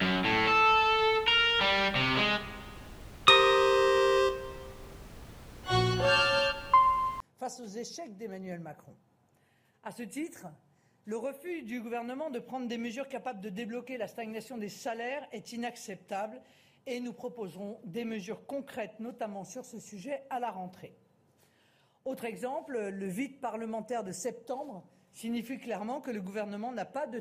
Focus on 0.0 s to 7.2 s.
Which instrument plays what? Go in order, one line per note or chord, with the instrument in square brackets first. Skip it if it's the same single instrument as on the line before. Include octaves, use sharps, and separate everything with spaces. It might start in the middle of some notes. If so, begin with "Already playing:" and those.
[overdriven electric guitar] F#2
A2
A4
A#4
G3
C3
G#3
[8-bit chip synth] G4 C5 C6 [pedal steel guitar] A#4 D#6
[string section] A#1 F#4 F#5 C#6 F#6
C#5 A5 D6 F6 G6
[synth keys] C6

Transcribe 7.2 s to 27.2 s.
face aux échecs d'Emmanuel Macron. À ce titre, le refus du gouvernement de prendre des mesures capables de débloquer la stagnation des salaires est inacceptable et nous proposerons des mesures concrètes, notamment sur ce sujet, à la rentrée. Autre exemple, le vide parlementaire de septembre signifie clairement que le gouvernement n'a pas de